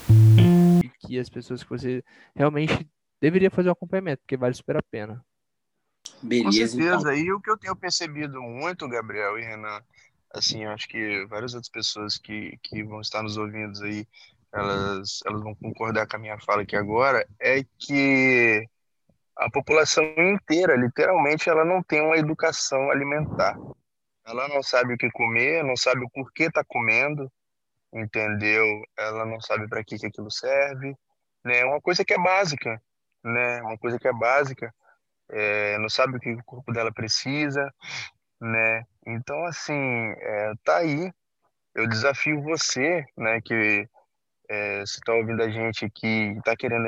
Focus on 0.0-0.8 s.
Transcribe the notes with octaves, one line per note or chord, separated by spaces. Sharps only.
A2
F3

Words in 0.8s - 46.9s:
e que as pessoas que você realmente deveria fazer o um acompanhamento, porque vale super a pena. Beleza. Com certeza. Então. E o que eu tenho percebido muito, Gabriel e Renan, assim, acho que várias outras pessoas que, que vão estar nos ouvindo aí elas, elas vão concordar com a minha fala aqui agora, é que a população inteira, literalmente, ela não tem uma educação alimentar. Ela não sabe o que comer, não sabe o porquê está comendo, entendeu? Ela não sabe para que, que aquilo serve, né? Uma coisa que é básica, né? Uma coisa que é básica, é, não sabe o que o corpo dela precisa, né? Então, assim, é, tá aí. Eu desafio você, né, que é, você está ouvindo a gente aqui, está querendo